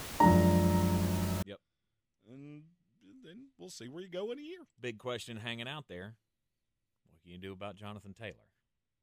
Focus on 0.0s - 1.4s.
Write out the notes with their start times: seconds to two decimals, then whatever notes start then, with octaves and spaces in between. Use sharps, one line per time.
0.20 F#2 F3 G#3 D4 A#5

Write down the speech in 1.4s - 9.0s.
Yep. And then we'll see where you go in a year. Big question hanging out there. What can you do about Jonathan Taylor?